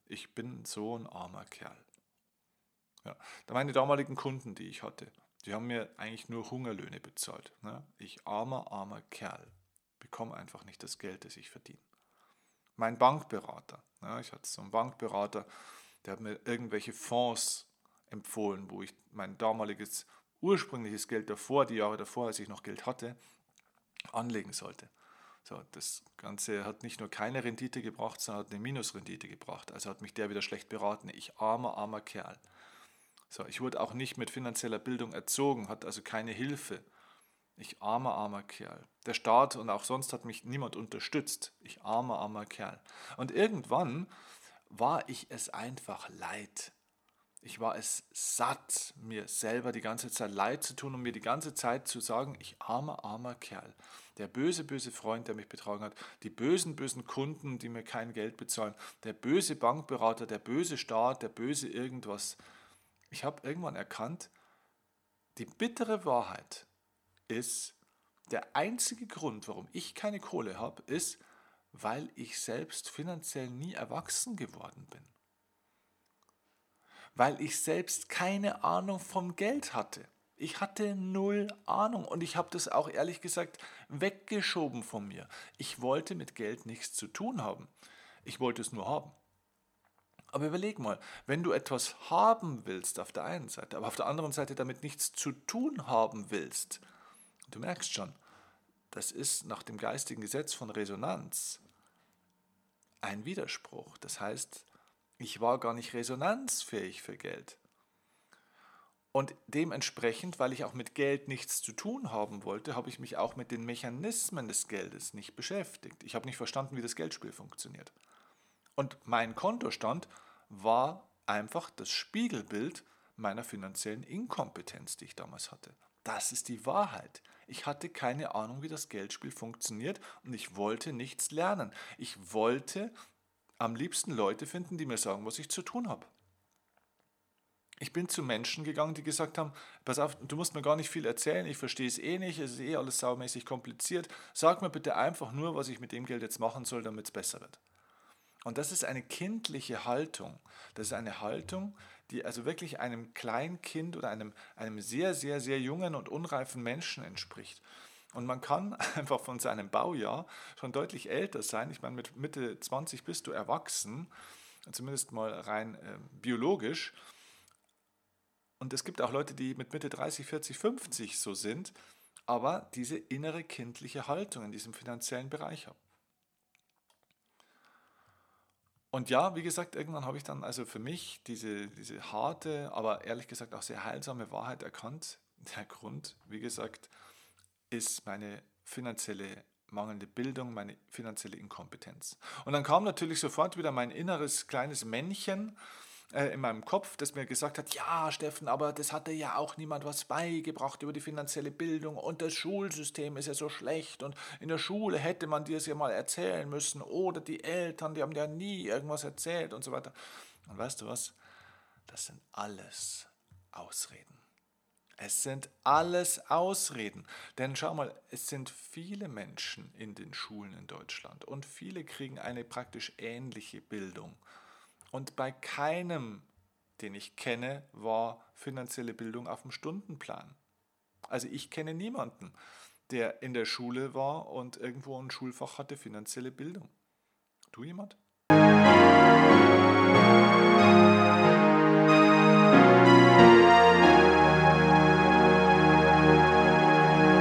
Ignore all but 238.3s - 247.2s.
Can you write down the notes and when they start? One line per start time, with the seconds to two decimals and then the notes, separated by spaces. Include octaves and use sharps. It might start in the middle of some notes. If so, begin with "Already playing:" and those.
Already playing: G#2 D#3 G#3 D#4 G#5
238.64 F#2 D#3 A#3 C#4 F4 B5
239.29 G#2 F#3 C#4 C#6
239.93 A#2 F3 G#3 C#6
240.58 G#2 F3 G#3 D#6
241.23 D#3 G#3 D#4
241.87 D#3 G#3 D#4 D#6
242.52 B2 F#3 C#4 F4
242.85 B5
243.17 F2 F3 A#3 F4 A#5
243.49 A#5
243.81 D#2 D#3 F#3 G#5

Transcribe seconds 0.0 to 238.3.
Ich bin so ein armer Kerl. Ja. Meine damaligen Kunden, die ich hatte, die haben mir eigentlich nur Hungerlöhne bezahlt. Ne? Ich armer, armer Kerl. Bekomme einfach nicht das Geld, das ich verdiene. Mein Bankberater, ja, ich hatte so einen Bankberater, der hat mir irgendwelche Fonds empfohlen, wo ich mein damaliges ursprüngliches Geld davor, die Jahre davor, als ich noch Geld hatte, anlegen sollte. So, das Ganze hat nicht nur keine Rendite gebracht, sondern hat eine Minusrendite gebracht. Also hat mich der wieder schlecht beraten. Ich armer, armer Kerl. So, ich wurde auch nicht mit finanzieller Bildung erzogen, hat also keine Hilfe. Ich armer, armer Kerl. Der Staat und auch sonst hat mich niemand unterstützt. Ich armer, armer Kerl. Und irgendwann war ich es einfach leid. Ich war es satt, mir selber die ganze Zeit leid zu tun und mir die ganze Zeit zu sagen, ich armer, armer Kerl. Der böse, böse Freund, der mich betrogen hat, die bösen, bösen Kunden, die mir kein Geld bezahlen, der böse Bankberater, der böse Staat, der böse irgendwas. Ich habe irgendwann erkannt, die bittere Wahrheit ist, der einzige Grund, warum ich keine Kohle habe, ist, weil ich selbst finanziell nie erwachsen geworden bin weil ich selbst keine Ahnung vom Geld hatte. Ich hatte null Ahnung und ich habe das auch ehrlich gesagt weggeschoben von mir. Ich wollte mit Geld nichts zu tun haben. Ich wollte es nur haben. Aber überleg mal, wenn du etwas haben willst auf der einen Seite, aber auf der anderen Seite damit nichts zu tun haben willst, du merkst schon, das ist nach dem geistigen Gesetz von Resonanz ein Widerspruch. Das heißt, ich war gar nicht resonanzfähig für Geld. Und dementsprechend, weil ich auch mit Geld nichts zu tun haben wollte, habe ich mich auch mit den Mechanismen des Geldes nicht beschäftigt. Ich habe nicht verstanden, wie das Geldspiel funktioniert. Und mein Kontostand war einfach das Spiegelbild meiner finanziellen Inkompetenz, die ich damals hatte. Das ist die Wahrheit. Ich hatte keine Ahnung, wie das Geldspiel funktioniert und ich wollte nichts lernen. Ich wollte am liebsten Leute finden, die mir sagen, was ich zu tun habe. Ich bin zu Menschen gegangen, die gesagt haben, pass auf, du musst mir gar nicht viel erzählen, ich verstehe es eh nicht, es ist eh alles saumäßig kompliziert. Sag mir bitte einfach nur, was ich mit dem Geld jetzt machen soll, damit es besser wird. Und das ist eine kindliche Haltung. Das ist eine Haltung, die also wirklich einem Kleinkind oder einem, einem sehr, sehr, sehr jungen und unreifen Menschen entspricht. Und man kann einfach von seinem Baujahr schon deutlich älter sein. Ich meine, mit Mitte 20 bist du erwachsen, zumindest mal rein äh, biologisch. Und es gibt auch Leute, die mit Mitte 30, 40, 50 so sind, aber diese innere kindliche Haltung in diesem finanziellen Bereich haben. Und ja, wie gesagt, irgendwann habe ich dann also für mich diese, diese harte, aber ehrlich gesagt auch sehr heilsame Wahrheit erkannt. Der Grund, wie gesagt, ist meine finanzielle mangelnde Bildung, meine finanzielle Inkompetenz. Und dann kam natürlich sofort wieder mein inneres kleines Männchen, äh, in meinem Kopf, das mir gesagt hat, ja, Steffen, aber das hatte ja auch niemand was beigebracht über die finanzielle Bildung und das Schulsystem ist ja so schlecht und in der Schule hätte man dir es ja mal erzählen müssen oder die Eltern, die haben ja nie irgendwas erzählt und so weiter. Und weißt du was? Das sind alles Ausreden. Es sind alles Ausreden. Denn schau mal, es sind viele Menschen in den Schulen in Deutschland und viele kriegen eine praktisch ähnliche Bildung. Und bei keinem, den ich kenne, war finanzielle Bildung auf dem Stundenplan. Also ich kenne niemanden, der in der Schule war und irgendwo ein Schulfach hatte finanzielle Bildung. Du jemand?